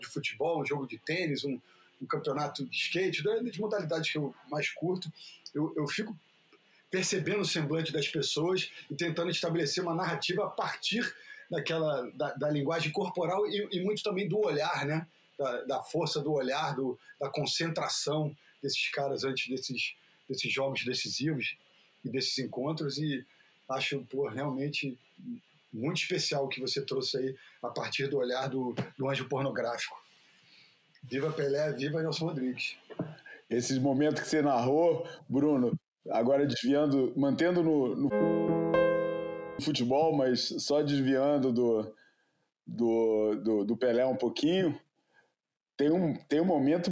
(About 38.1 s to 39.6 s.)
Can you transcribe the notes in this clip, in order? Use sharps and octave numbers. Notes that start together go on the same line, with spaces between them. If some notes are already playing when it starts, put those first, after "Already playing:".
Already playing: G#3 C5
E3
E3
C5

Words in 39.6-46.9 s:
futebol, mas só desviando do, do, do, do, Pelé um pouquinho. Tem um, tem um momento